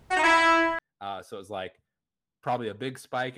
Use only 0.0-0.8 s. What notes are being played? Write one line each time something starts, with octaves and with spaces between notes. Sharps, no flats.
F#4
D#4
E4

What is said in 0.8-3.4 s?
Uh, so it's like probably a big spike.